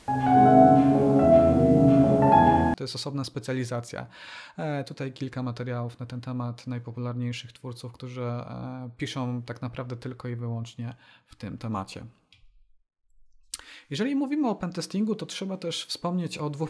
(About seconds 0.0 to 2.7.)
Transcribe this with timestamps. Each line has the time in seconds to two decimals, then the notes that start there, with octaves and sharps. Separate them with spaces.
0.08 C3 G#5
0.26 F#5
0.36 D#3 G#3 C4
0.45 E5
0.64 C#3
0.92 G#3 C#4
1.19 E2 E5
1.47 C3 D#3 F#3
1.75 C#3
2.04 G#3 C#4
2.22 A5
2.32 E2 G#5